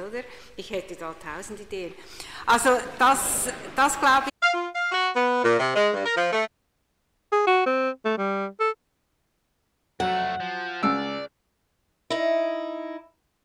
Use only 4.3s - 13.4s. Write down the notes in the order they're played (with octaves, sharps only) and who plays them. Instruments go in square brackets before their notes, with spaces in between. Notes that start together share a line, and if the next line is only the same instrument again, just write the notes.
[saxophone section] F5
F4
F5
F#4
B3
A#2
C3
G#3
G2
A#4
F3
A3
[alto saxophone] G#4
F#4
C4
A3
G3
A4
[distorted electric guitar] F2 A3 [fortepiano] F#3 [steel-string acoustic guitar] F#5
[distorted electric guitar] F3
[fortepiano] C#2 E6 [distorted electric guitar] D5
[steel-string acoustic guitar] D#4 E4